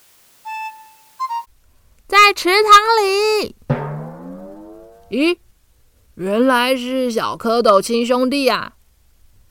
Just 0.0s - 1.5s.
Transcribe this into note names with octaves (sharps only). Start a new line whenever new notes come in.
A5
C6
A#5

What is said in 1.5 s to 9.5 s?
在池塘里。咦，原来是小蝌蚪亲兄弟啊！